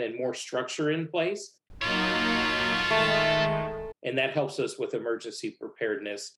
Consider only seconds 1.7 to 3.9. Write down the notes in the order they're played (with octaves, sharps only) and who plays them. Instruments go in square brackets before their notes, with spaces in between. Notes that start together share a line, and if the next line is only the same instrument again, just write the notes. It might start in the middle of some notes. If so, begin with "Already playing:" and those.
[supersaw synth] F#3 A#3 D#4 [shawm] F4 [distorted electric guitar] A4 C#5
[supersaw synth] D#3 G#3 [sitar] A3